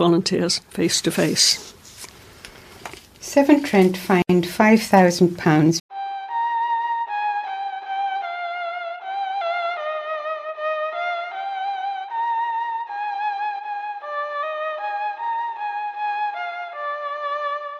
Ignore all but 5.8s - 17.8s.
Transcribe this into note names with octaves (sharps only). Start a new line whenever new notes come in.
G5
A#5
G#5
G5
G5
F5
G5
F5
D#5
D#5
F5
G5
A#5
G#5
G#5
D5
D#5
G#5
A#5
G#5
G#5
F5
D5